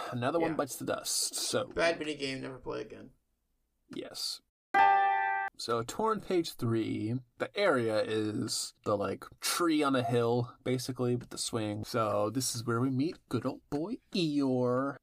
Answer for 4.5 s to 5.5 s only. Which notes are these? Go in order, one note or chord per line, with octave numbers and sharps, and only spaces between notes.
G4 A5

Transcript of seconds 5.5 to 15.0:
So torn page three, the area is the like tree on a hill, basically with the swing. So this is where we meet good old boy Eeyore.